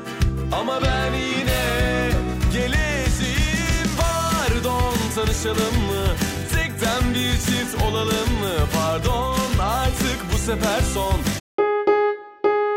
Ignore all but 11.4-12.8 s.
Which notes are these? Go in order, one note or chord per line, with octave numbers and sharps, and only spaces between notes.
G#4
G#4
G#4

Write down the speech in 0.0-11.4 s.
Ama ben yine geleceğim Pardon tanışalım mı? Tekten bir çift olalım mı? Pardon artık bu sefer son